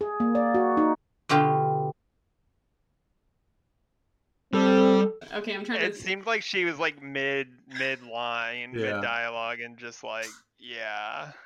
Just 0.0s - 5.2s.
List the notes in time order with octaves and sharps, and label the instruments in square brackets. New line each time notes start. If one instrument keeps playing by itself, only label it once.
[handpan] G#4
A#3
D5
F#4
D#4
[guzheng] B2 D3 F4 G4 F5
[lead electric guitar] G3 [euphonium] C4 [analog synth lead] A4